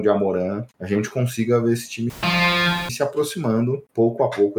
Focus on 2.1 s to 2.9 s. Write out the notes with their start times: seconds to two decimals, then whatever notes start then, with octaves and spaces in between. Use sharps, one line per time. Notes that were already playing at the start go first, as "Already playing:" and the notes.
2.23 F3